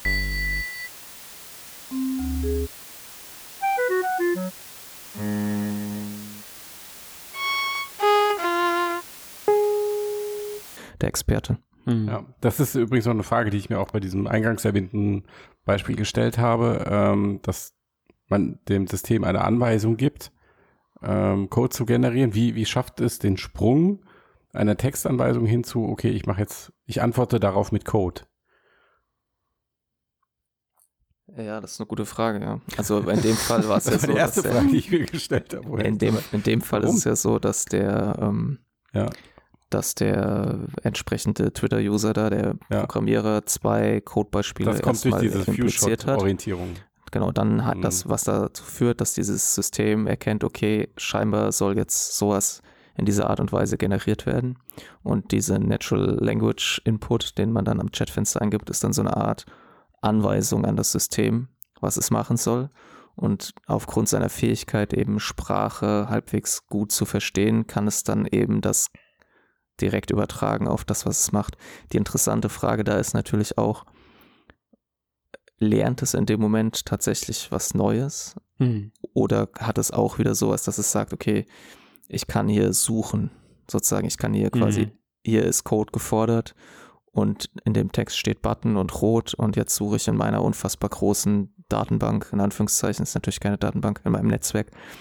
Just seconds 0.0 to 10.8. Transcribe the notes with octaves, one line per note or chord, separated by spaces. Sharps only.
G1 B6
C4
D2
G#4
G5
B4
F#4
F#5
F4
F#3
G#2
C#6
G#4
F4
G#4